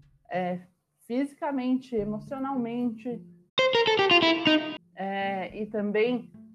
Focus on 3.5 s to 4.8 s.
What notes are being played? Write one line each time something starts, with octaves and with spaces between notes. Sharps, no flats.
C5
A#4
A4
G4
F4
E4
D#4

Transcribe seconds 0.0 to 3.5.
é, fisicamente, emocionalmente